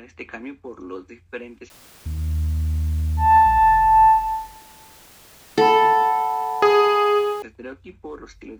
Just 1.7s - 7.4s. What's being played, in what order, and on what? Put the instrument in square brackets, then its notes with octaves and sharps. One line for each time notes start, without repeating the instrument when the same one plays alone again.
[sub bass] D#2
[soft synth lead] A5
[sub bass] A#1
F1
[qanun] A4 [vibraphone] F#5 A5 B5
[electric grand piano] G#4